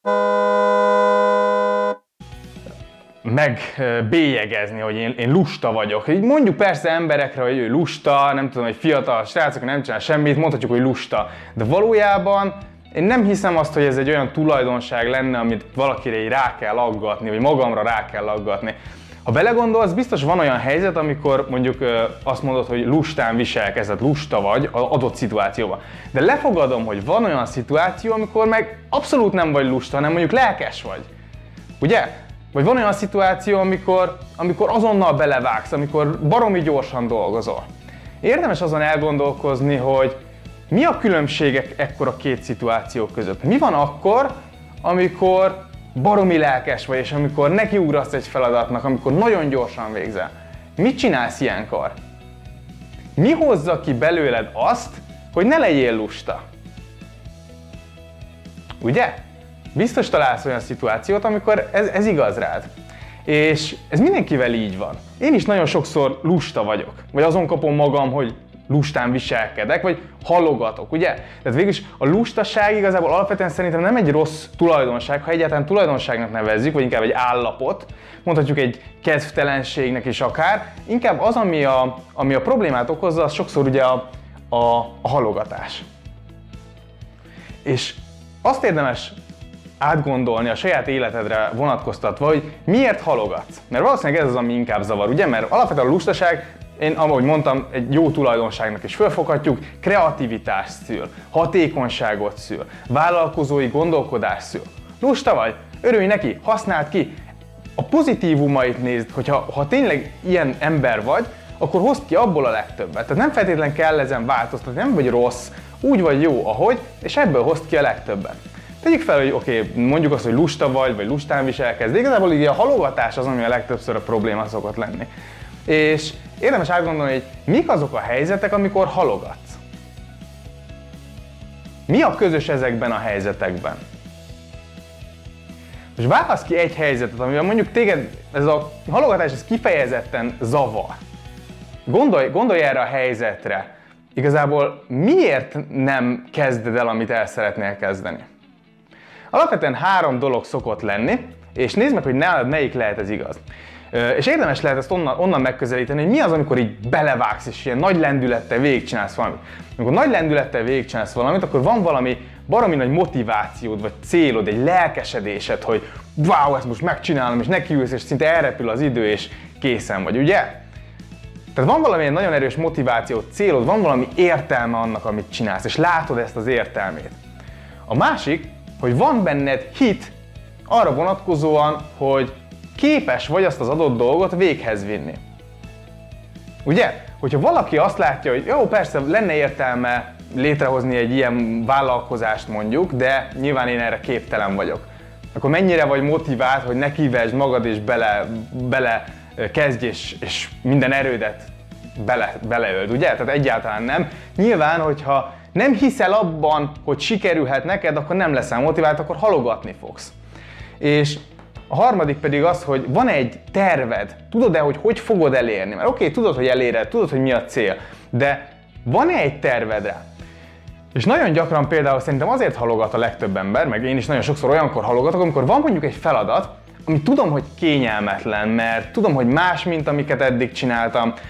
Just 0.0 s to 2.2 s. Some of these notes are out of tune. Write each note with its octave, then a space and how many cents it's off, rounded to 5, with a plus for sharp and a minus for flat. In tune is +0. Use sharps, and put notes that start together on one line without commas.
G#3 -15 B4 +30